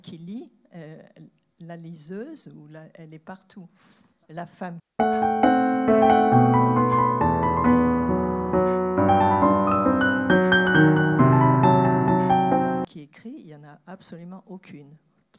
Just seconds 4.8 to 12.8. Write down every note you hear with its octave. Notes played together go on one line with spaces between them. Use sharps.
A3 F#5
G5
C4 F#5
A3 E5
G5
F#5
B2 G5
B5
B3 C6
C6
B5
E2 A5
B5
C6
B3 B5
F#3
F#3
G2
G5
A5
B5
G2 C6
D#6
E6
C4
F#6
F#3 G6
G6
F#6
D#3 G6
F#6
C3 C6
A5
B5
F#3 A5
A5
F#3 A5
G5
C4 G5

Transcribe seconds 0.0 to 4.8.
qui lit, la liseuse, ou elle est partout. La femme